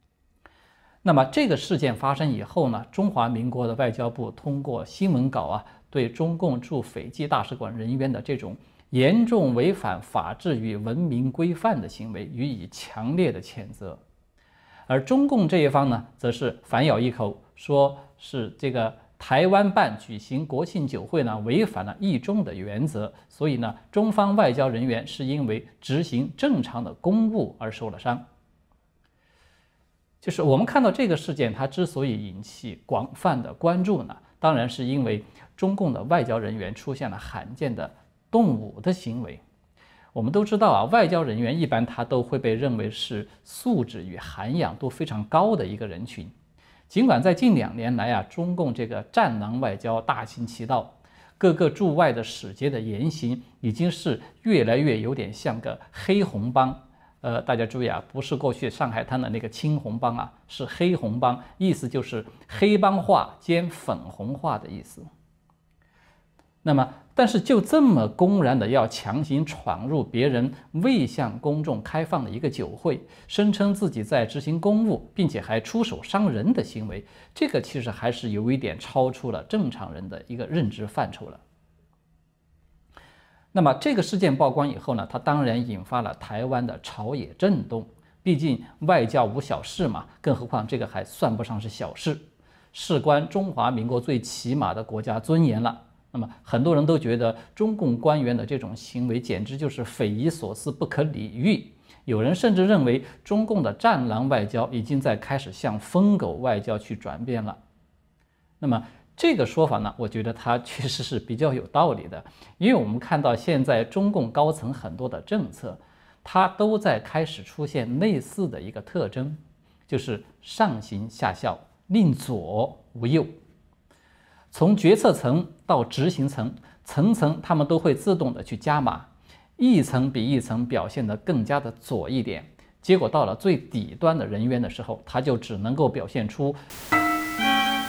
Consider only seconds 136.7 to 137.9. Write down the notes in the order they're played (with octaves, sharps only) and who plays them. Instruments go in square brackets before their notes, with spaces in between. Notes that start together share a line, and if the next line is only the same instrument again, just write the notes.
[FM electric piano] D#4 F5 C#7 [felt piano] E6 B6
[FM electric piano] A3 [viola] C#4 G5